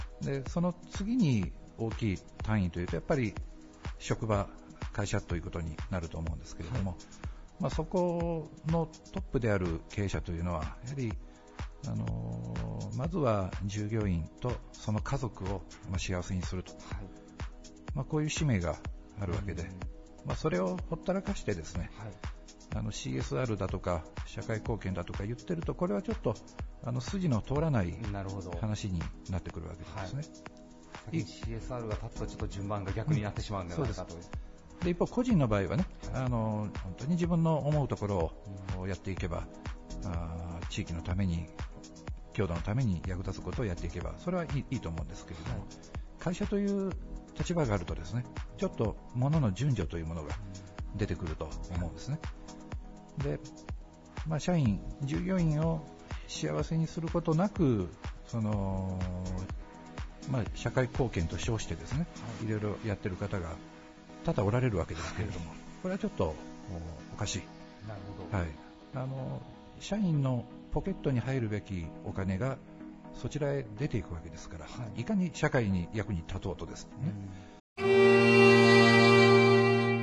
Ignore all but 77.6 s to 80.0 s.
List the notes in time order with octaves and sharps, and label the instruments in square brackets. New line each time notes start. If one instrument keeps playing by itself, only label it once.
[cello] A#2 G4